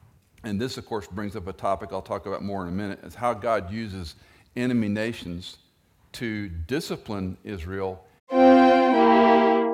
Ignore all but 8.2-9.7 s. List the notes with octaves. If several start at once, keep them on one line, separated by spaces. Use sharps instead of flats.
C4 F4 C5 G5
A#3 E4 G4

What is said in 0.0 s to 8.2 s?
And this, of course, brings up a topic I'll talk about more in a minute is how God uses enemy nations to discipline Israel,